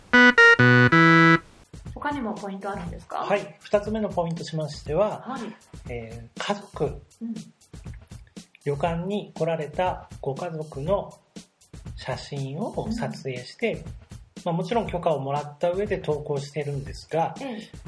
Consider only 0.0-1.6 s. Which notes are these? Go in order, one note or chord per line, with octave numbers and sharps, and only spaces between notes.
B3
A#4
B2
E3